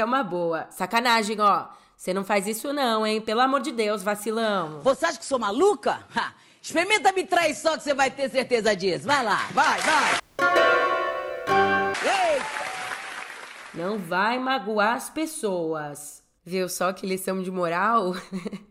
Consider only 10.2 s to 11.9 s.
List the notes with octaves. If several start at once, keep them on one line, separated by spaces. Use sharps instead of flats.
F4 C#5
F#4 B4 C5 D5 E5
G2 G3 G4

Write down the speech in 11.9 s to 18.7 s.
Ei! Não vai magoar as pessoas. Viu só que lição de moral?